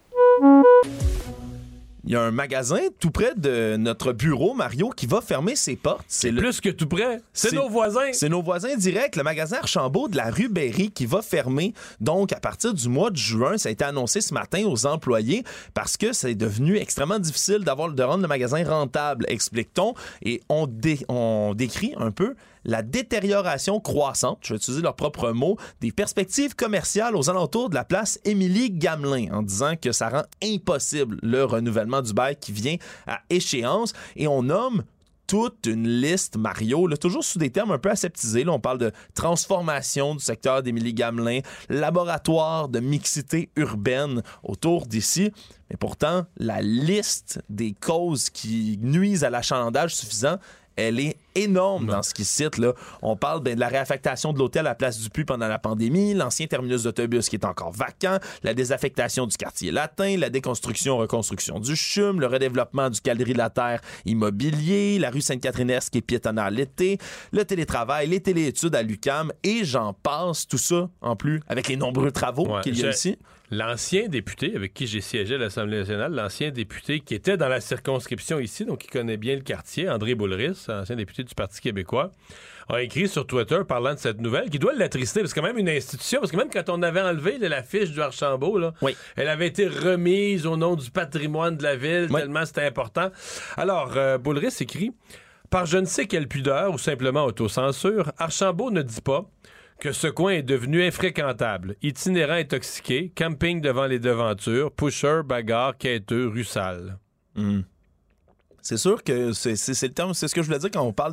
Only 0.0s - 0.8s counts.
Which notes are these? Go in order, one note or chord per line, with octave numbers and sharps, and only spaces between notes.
B4
C#4
B4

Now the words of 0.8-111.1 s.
Il y a un magasin tout près de notre bureau, Mario, qui va fermer ses portes. C'est le- Plus que tout près. C'est nos voisins. C'est nos voisins directs, le magasin Archambault de la rue Berry qui va fermer. Donc, à partir du mois de juin, ça a été annoncé ce matin aux employés parce que c'est devenu extrêmement difficile d'avoir de rendre le magasin rentable, explique-t-on. Et on, dé- on décrit un peu la détérioration croissante, je vais utiliser leurs propres mots, des perspectives commerciales aux alentours de la place Émilie Gamelin en disant que ça rend impossible le renouvellement du bail qui vient à échéance. Et on nomme toute une liste, Mario, toujours sous des termes un peu aseptisés. On parle de transformation du secteur d'Émilie Gamelin, laboratoire de mixité urbaine autour d'ici. Mais pourtant, la liste des causes qui nuisent à l'achalandage suffisant, elle est énorme dans ce qui cite. Là. On parle ben, de la réaffectation de l'hôtel à Place du Puy pendant la pandémie, l'ancien terminus d'autobus qui est encore vacant, la désaffectation du quartier latin, la déconstruction, reconstruction du CHUM, le redéveloppement du Galerie de la Terre immobilier, la rue Sainte-Catherine-Est qui est piétonnaire l'été, le télétravail, les téléétudes à l'UCAM et j'en passe, tout ça en plus avec les nombreux travaux Ouais, qu'il y a ici. L'ancien député avec qui j'ai siégé à l'Assemblée nationale, l'ancien député qui était dans la circonscription ici, donc qui connaît bien le quartier, André Boulris, ancien député du Parti québécois, a écrit sur Twitter parlant de cette nouvelle qui doit l'attrister, parce que quand même une institution, parce que même quand on avait enlevé là, la fiche du Archambault, là, elle avait été remise au nom du patrimoine de la ville, tellement c'était important. Alors, euh, Boulris écrit Par je ne sais quelle pudeur ou simplement autocensure, Archambault ne dit pas que ce coin est devenu infréquentable, itinérant intoxiqué, camping devant les devantures, pusher, bagarre, quêteux, rue sale. C'est sûr que c'est le terme, c'est ce que je voulais dire quand on parle